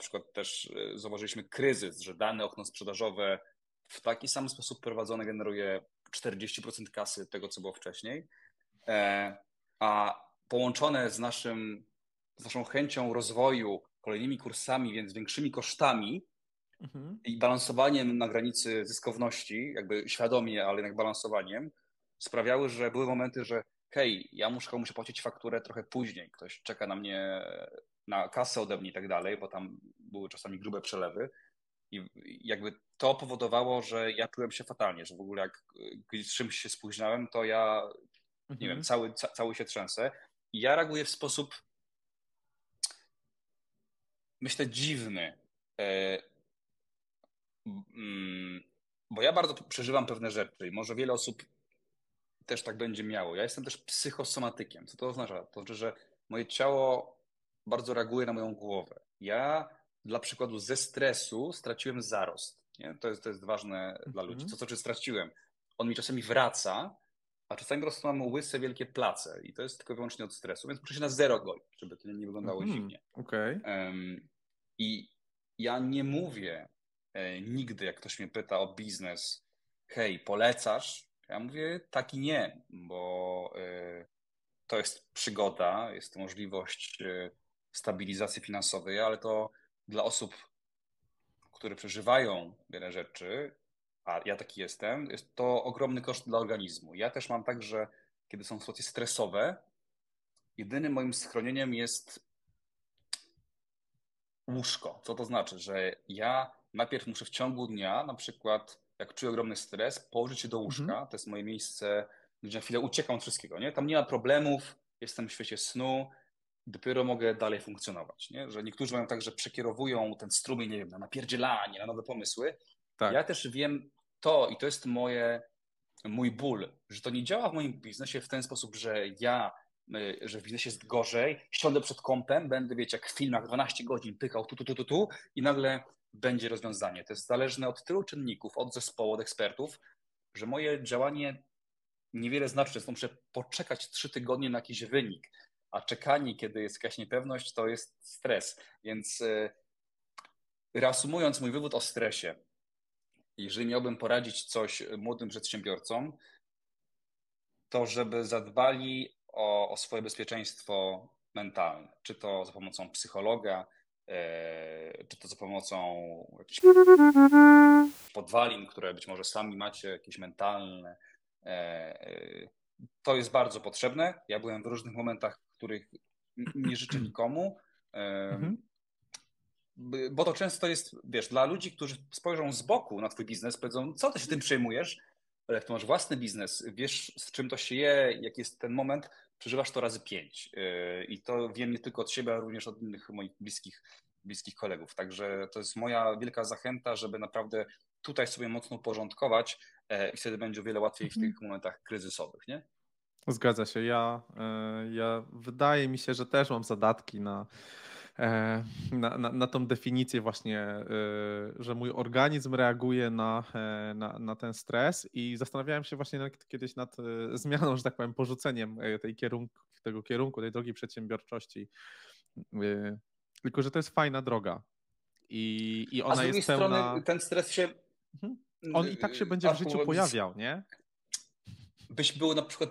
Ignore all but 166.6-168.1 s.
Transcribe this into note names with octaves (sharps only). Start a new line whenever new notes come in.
F#4
F#4
F#4
D4
C#4
D4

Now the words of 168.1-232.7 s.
podwalin, które być może sami macie, jakieś mentalne. E, to jest bardzo potrzebne. Ja byłem w różnych momentach, których nie życzę nikomu, mhm. Bo to często jest, wiesz, dla ludzi, którzy spojrzą z boku na twój biznes, powiedzą, co ty się tym przejmujesz, ale jak to masz własny biznes, wiesz z czym to się je, jak jest ten moment, przeżywasz to razy pięć. Yy, I to wiem nie tylko od siebie, ale również od innych moich bliskich, bliskich kolegów. Także to jest moja wielka zachęta, żeby naprawdę tutaj sobie mocno porządkować e, i wtedy będzie o wiele łatwiej w mhm. tych momentach kryzysowych, nie? Zgadza się. Ja, e, ja wydaje mi się, że też mam zadatki na, na, na, na tą definicję właśnie, e, że mój organizm reaguje na, na, na ten stres i zastanawiałem się właśnie kiedyś nad zmianą, że tak powiem, porzuceniem tej kierunku, tego kierunku, tej drogi przedsiębiorczości. Tylko, że to jest fajna droga i, i ona A z drugiej jest strony pełna... ten stres się... Mhm. On i tak się będzie w życiu pojawiał, nie? Byś był na przykład